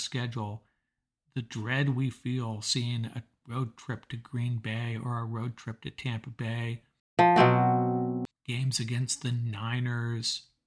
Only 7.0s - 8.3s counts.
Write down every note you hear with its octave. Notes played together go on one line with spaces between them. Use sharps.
F3
B2 F#3 C4 F#4